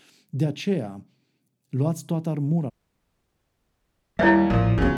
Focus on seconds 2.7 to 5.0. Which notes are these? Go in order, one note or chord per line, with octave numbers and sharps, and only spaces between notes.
D#2 G3 E4 C#5 E5
A1 A#2 F3
C#3 E3 F#3 B3